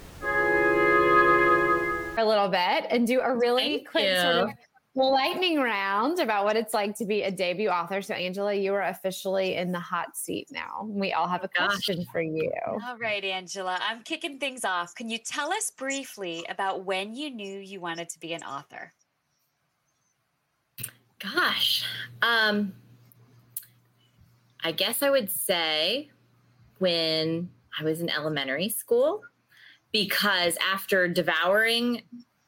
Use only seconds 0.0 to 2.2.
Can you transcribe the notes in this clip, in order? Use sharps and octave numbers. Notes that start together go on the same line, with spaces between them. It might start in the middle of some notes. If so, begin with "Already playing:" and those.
C#3 E3 E4 F4 G#4